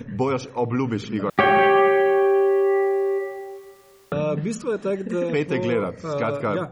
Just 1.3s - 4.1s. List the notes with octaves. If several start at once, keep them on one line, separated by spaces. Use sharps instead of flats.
G4 C#5 G5